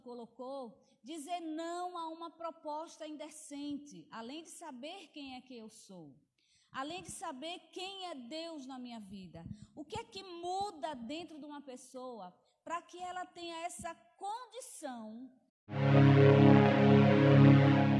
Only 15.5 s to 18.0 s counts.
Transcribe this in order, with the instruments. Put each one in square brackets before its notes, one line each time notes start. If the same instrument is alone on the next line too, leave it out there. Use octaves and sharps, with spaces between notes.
[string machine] G#2 C#3